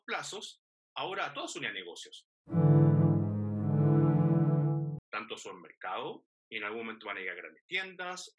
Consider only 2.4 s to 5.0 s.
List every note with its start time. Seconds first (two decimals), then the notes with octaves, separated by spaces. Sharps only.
2.51 G#2 D3 E3
3.62 D3 E3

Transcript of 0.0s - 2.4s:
plazos ahora a todas sus unidades de negocios,